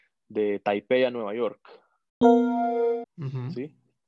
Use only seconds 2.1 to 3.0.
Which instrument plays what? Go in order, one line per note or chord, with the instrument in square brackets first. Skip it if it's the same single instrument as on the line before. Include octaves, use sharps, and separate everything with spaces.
[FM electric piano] B3 A#4 F5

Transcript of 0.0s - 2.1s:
de Taipei a Nueva York,